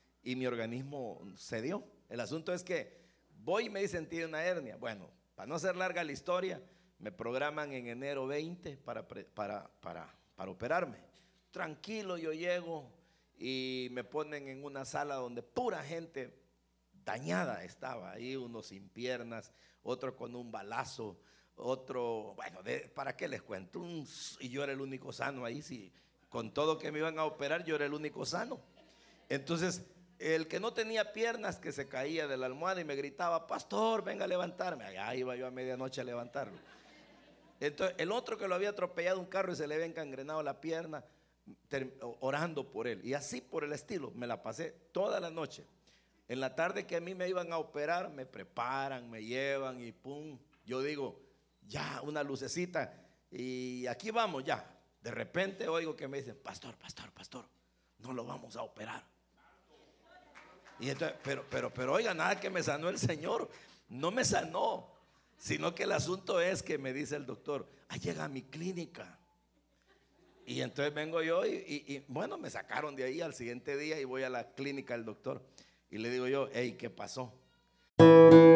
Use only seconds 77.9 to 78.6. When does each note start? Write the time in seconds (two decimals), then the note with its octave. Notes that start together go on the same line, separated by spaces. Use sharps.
77.99 E3
78.31 E3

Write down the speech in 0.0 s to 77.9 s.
y mi organismo cedió. El asunto es que voy y me dicen tiene una hernia. Bueno, para no hacer larga la historia, me programan en enero 20 para, para, para, para operarme. Tranquilo, yo llego y me ponen en una sala donde pura gente dañada estaba ahí, uno sin piernas, otro con un balazo, otro, bueno, ¿para qué les cuento? y yo era el único sano ahí, sí, con todo que me iban a operar, yo era el único sano. Entonces, el que no tenía piernas que se caía de la almohada y me gritaba, pastor, venga a levantarme. Allá iba yo a medianoche a levantarlo. Entonces, el otro que lo había atropellado un carro y se le había encangrenado la pierna, orando por él. Y así por el estilo, me la pasé toda la noche. En la tarde que a mí me iban a operar, me preparan, me llevan y pum. Yo digo, ya, una lucecita. Y aquí vamos, ya. De repente oigo que me dicen, pastor, pastor, pastor, no lo vamos a operar. Y entonces, pero, pero, pero oiga, nada que me sanó el Señor. No me sanó. Sino que el asunto es que me dice el doctor, ah, llega a mi clínica. Y entonces vengo yo y, bueno, me sacaron de ahí al siguiente día y voy a la clínica del doctor. Y le digo yo, hey, ¿qué pasó?